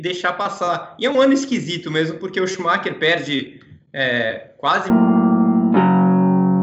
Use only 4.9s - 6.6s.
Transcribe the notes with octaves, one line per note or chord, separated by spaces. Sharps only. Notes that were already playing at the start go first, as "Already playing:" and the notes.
Already playing: A2 F#3 A#3
F#2 C#3 F#3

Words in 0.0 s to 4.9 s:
deixar passar. E é um ano esquisito mesmo, porque o Schumacher perde é, quase